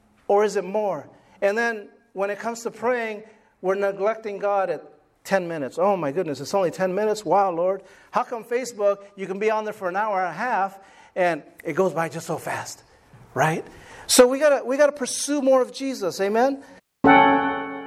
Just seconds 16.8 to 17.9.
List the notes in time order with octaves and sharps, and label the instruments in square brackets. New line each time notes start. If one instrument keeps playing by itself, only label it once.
[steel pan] C#4 A4 F#5 G5